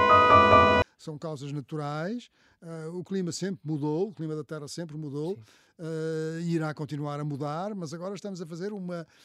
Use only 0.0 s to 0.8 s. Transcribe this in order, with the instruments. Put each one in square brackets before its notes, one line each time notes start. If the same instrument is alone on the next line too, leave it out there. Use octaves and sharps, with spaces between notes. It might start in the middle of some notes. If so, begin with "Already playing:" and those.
Already playing: [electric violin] B4 [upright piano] C6
[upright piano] D#6
D6
D6